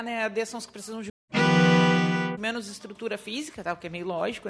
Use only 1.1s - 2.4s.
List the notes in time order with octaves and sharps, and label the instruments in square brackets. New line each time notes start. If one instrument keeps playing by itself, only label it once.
[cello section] D#3 F3 [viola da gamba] B3 G4 B4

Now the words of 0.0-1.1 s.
na EAD são os que precisam de